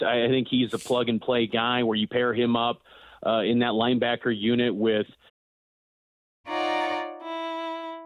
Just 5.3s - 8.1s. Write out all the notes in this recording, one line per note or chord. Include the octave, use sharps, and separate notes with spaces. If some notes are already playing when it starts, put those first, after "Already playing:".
D#4 F4 C#5 D5 F#5 A#5
E4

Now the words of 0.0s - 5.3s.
I, I think he's a plug and play guy where you pair him up uh, in that linebacker unit with